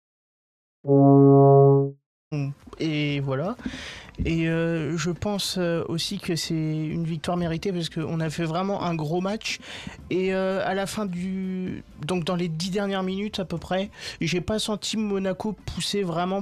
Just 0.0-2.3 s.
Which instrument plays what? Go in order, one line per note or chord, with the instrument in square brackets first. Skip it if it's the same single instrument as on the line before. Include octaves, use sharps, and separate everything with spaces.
[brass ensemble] C#3